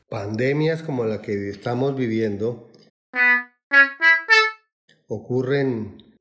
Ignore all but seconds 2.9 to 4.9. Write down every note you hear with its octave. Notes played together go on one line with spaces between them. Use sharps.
B3
C#4
E4
A4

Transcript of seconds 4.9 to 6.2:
ocurren